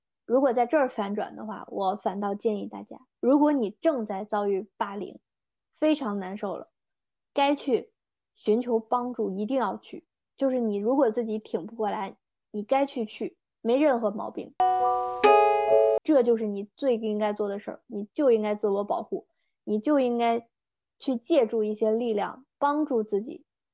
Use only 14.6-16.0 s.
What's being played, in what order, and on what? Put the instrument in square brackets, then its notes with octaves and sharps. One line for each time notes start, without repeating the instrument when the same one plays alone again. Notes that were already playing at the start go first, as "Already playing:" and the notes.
Already playing: [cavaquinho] F#4 [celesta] B4 F#5 B5 D6
[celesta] B4 F#5 B5 D6
[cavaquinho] G#4 [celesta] A4 C#5 E5
[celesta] A4 C#5 E5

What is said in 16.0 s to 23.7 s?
这就是你最应该做的事儿，你就应该自我保护，你就应该去借助一些力量帮助自己